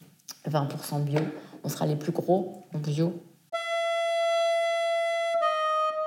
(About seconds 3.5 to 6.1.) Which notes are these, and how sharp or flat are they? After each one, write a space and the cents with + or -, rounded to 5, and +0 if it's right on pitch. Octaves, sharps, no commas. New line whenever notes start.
E5 +35
D#5 +0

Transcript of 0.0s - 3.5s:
20% de bio. On sera les plus gros en bio